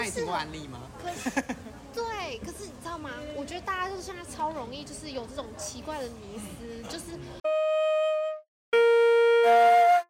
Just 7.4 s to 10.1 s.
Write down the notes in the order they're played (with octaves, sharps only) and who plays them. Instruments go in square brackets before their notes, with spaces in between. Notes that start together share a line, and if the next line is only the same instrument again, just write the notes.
[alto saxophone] D#5
A#4
[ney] F5